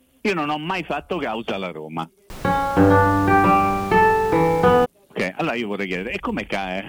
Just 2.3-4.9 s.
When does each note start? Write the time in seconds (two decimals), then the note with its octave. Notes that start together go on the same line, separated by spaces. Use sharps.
2.45 C#4
2.77 G2
2.90 D4
3.27 G4
3.44 G3
3.91 A4
4.32 E3
4.63 B3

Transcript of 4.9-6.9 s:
Ok, allora io vorrei chiedere, e come